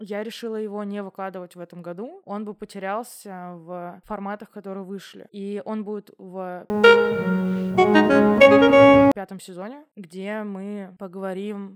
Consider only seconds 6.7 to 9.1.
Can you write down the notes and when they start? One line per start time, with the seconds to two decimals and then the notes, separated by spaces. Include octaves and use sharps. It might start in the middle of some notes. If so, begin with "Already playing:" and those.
Already playing: G#3
6.84 A#4
7.15 F#3
7.78 G#3 F#4
7.94 D#4
8.09 G#3 C#4
8.41 C#4 C#5
8.51 G#4
8.61 A#4
8.72 C#4 C#5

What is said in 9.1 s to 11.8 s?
пятом сезоне, где мы поговорим